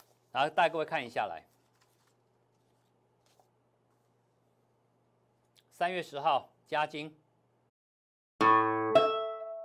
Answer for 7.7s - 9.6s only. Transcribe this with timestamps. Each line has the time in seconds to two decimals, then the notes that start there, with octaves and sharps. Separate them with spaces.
8.41 A2
8.95 E5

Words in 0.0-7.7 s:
然后带各位看一下来。三月十号，嘉金